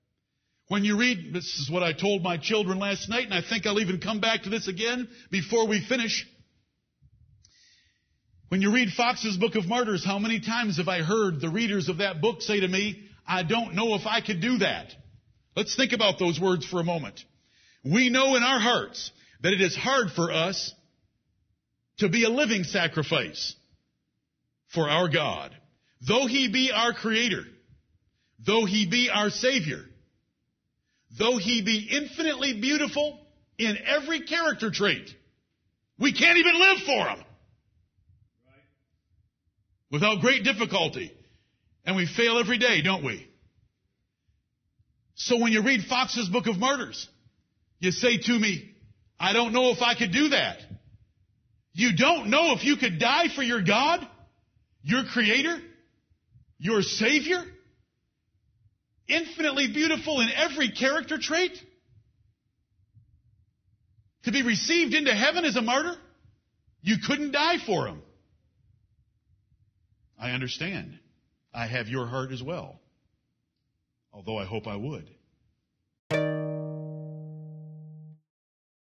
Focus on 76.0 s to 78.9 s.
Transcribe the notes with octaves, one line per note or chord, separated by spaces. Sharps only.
D#3 D5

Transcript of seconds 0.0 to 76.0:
When you read, this is what I told my children last night, and I think I'll even come back to this again before we finish. When you read Foxe's Book of Martyrs, how many times have I heard the readers of that book say to me, I don't know if I could do that. Let's think about those words for a moment. We know in our hearts that it is hard for us to be a living sacrifice for our God. Though He be our Creator, though He be our Savior, though He be infinitely beautiful in every character trait, we can't even live for Him Right. without great difficulty. And we fail every day, don't we? So when you read Foxe's Book of Martyrs, you say to me, I don't know if I could do that. You don't know if you could die for your God, your Creator, your Savior, infinitely beautiful in every character trait? To be received into heaven as a martyr? You couldn't die for Him. I understand. I have your heart as well. Although I hope I would.